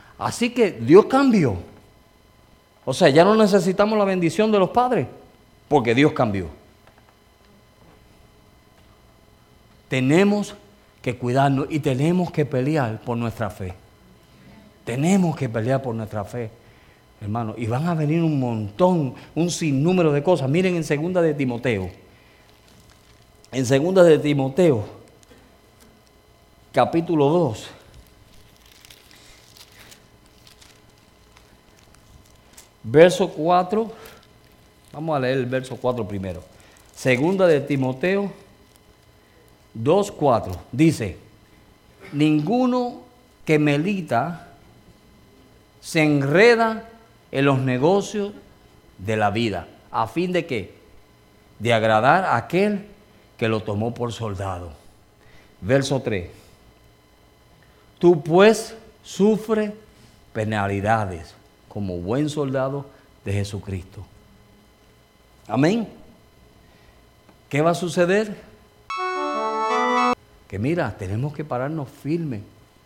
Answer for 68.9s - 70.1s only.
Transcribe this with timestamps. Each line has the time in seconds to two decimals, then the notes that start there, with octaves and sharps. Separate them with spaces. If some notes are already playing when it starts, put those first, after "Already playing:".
Already playing: C#6 E6
68.98 F#4
69.16 D4
69.35 A3
69.52 A4
69.69 B3 B5 D6
69.88 B3
69.96 C#6 E6